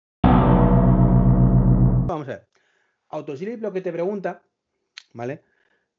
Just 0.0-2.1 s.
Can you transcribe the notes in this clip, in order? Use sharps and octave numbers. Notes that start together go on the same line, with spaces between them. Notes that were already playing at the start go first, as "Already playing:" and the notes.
F1 B1